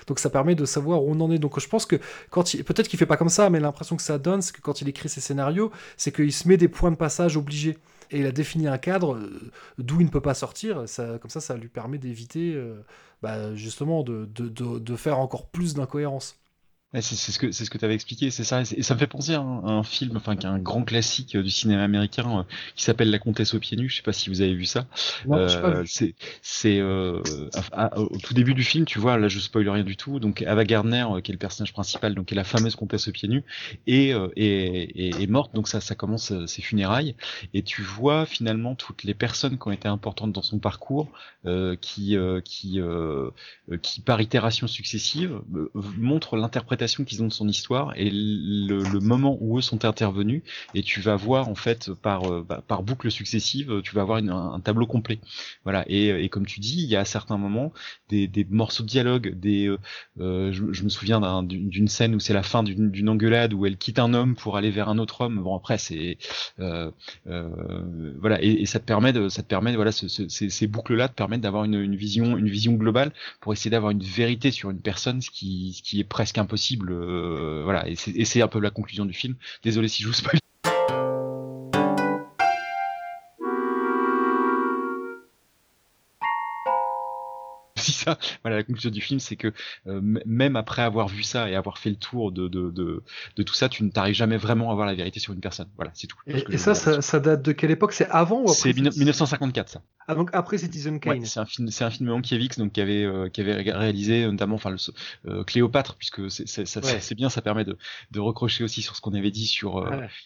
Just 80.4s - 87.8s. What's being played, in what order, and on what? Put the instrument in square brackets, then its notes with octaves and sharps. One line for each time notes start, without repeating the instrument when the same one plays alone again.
[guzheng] A4 A#4 C5 D5 E5 F5
C3
D3 G3 C#4
B4
[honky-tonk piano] F5 G5 E7
[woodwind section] B3 C4 E4 F#4 G4 A#4
[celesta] A5 A#5 C#6 A#6 C7 F7
C5 F5 G#5 A#5 B5